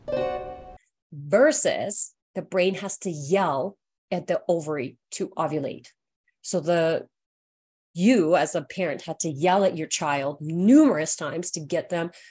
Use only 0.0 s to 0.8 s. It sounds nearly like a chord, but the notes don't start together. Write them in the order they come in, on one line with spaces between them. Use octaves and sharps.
D5 C5 F#4 F#5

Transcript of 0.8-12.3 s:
versus the brain has to yell at the ovary to ovulate. So the you as a parent had to yell at your child numerous times to get them